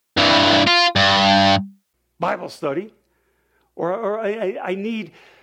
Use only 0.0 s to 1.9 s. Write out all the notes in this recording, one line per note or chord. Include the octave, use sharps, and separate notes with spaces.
G2 E3
F4
G2